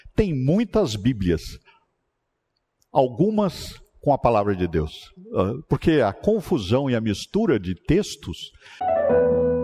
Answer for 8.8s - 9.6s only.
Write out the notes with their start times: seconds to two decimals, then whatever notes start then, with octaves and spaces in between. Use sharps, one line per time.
8.81 F#5
8.88 E5
8.95 D5
9.02 C#5
9.09 E2 B4
9.31 E2